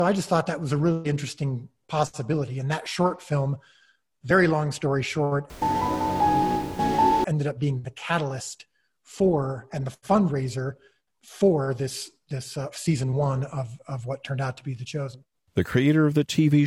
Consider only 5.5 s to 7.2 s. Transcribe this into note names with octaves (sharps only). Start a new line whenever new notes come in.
F#2 C#3 F#3 B3 D#4 A5
B5
A5
G#5
D#3 A3 C#4 F#4 G#5
A5